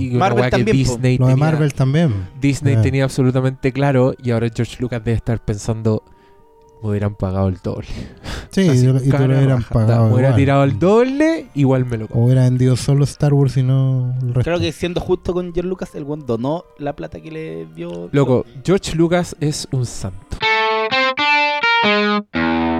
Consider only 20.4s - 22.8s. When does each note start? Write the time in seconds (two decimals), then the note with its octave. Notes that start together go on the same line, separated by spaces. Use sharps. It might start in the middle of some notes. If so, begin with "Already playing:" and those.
20.42 A3
20.93 C4
21.19 D4
21.64 A#4
21.85 G#3
22.35 E2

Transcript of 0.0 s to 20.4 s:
y Marvel también, po. Disney Lo de tenía- Marvel también. Disney tenía absolutamente claro y ahora George Lucas debe estar pensando me hubieran pagado el doble. Sí, Así, y, y te lo hubieran pagado. Me hubiera igual. tirado el doble, igual me lo como. O hubiera vendido solo Star Wars y no el resto. Creo que siendo justo con George Lucas, el buen donó la plata que le dio. Loco, George Lucas es un santo.